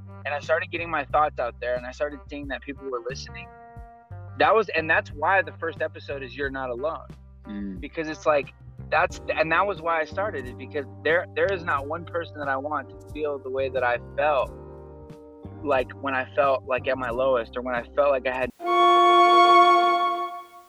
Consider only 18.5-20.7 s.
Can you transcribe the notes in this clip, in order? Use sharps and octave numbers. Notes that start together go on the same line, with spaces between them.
F4 C#6